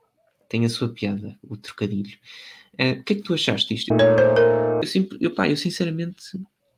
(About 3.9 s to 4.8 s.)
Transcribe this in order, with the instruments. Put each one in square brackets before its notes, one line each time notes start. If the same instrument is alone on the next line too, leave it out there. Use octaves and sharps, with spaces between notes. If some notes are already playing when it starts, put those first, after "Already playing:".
Already playing: [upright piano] A#2 A3 D#4
[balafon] C#5
C5
A#4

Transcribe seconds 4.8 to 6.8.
Eu, eu, pá, eu sinceramente,